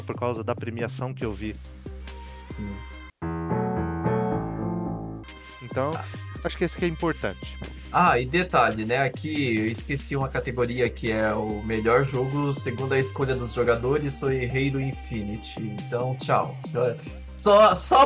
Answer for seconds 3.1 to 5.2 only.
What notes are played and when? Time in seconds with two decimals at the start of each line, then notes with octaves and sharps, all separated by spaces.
3.22 E2
3.50 B2 F#3 A3
3.76 E2
4.04 B2 F#3 A3
4.31 A1
4.58 A2 F3
4.86 A1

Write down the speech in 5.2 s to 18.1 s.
Então, acho que esse que é importante. Ah, e detalhe, né? Aqui eu esqueci uma categoria que é o melhor jogo segundo a escolha dos jogadores foi Halo Infinite. Então, tchau. Só, só